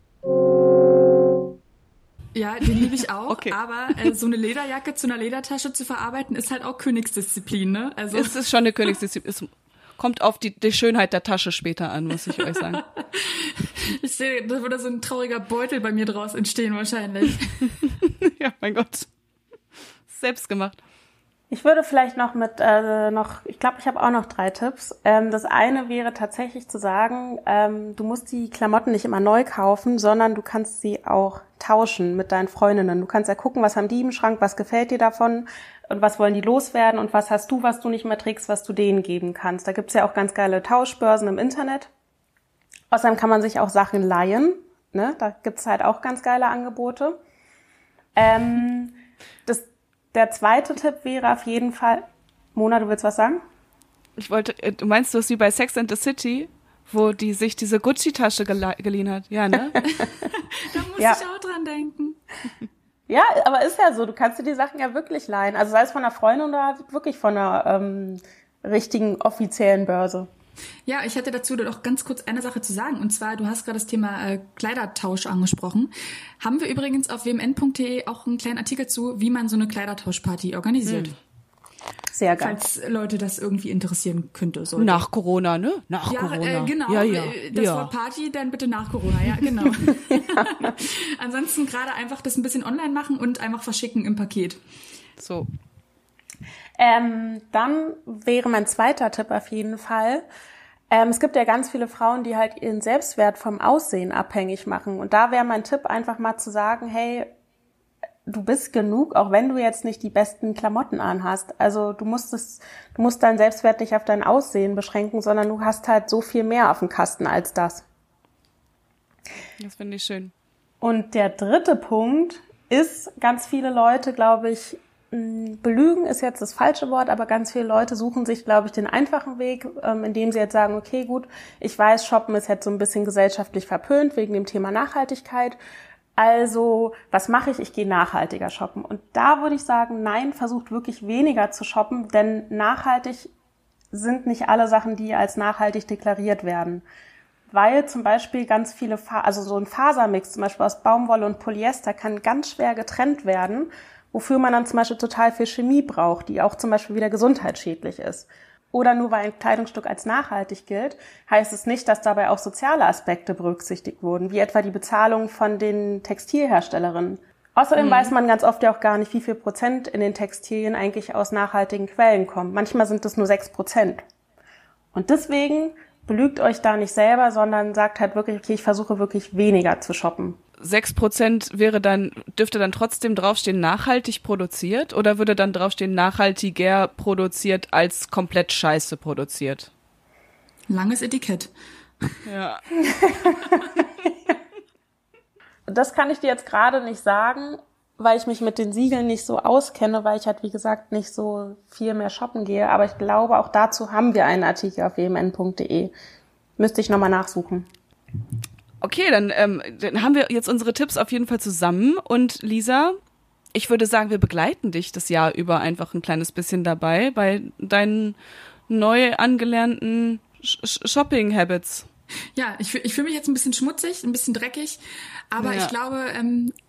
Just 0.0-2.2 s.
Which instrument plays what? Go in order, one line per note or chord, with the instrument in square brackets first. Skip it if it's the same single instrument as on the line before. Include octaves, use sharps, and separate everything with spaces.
[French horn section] C#3 F#3 C4 F#4 C5